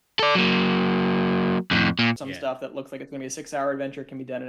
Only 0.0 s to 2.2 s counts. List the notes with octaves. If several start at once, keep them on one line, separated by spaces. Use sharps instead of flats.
A4 D5
F#3 A#3
F2 A2
A#2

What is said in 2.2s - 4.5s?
Some yeah. stuff that looks like it's going to be a six-hour adventure can be done in